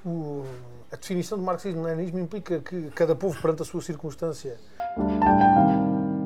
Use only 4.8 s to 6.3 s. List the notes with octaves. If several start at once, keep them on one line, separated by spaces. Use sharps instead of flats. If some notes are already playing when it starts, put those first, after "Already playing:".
Already playing: F5
D2 D3 G3 D4
A5
A2 G3 D4 G5
G5
C3 D#3 G3 F5